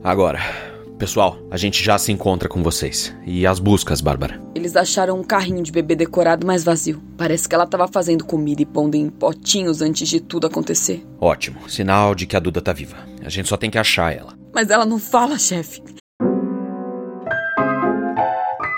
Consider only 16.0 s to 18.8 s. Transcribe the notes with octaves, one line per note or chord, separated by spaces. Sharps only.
F#3 G3 A3 B3 C4
E5 G6
C#3 G#3 C4 E5 C6 D#6
G#3 A3 C4 F4
C5 E5 F#5 G#5 A5
D6 D#6 B6